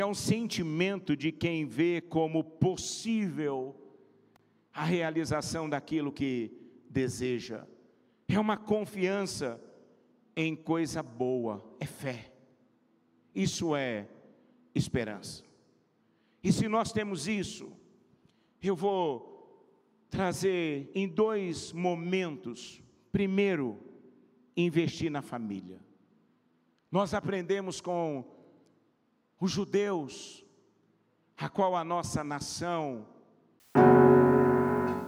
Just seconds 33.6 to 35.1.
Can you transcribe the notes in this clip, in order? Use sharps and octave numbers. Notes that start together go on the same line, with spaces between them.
F#1 E2 C#3 F#3 F#4